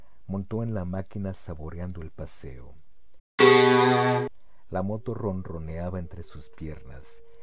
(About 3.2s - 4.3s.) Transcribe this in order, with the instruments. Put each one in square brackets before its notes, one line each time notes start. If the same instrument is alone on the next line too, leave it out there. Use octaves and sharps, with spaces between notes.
[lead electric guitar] B2 [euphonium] G4 [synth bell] G#4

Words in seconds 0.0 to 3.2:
montó en la máquina saboreando el paseo.